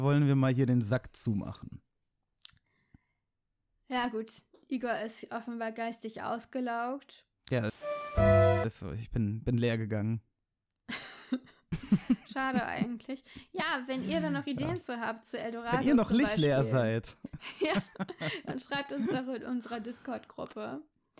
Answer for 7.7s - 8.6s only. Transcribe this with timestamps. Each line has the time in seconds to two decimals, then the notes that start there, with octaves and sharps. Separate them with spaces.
7.82 D5
8.17 G2 F4 B4 E5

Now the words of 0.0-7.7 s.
wollen wir mal hier den Sack zumachen. Ja, gut. Igor ist offenbar geistig ausgelaugt. Ja,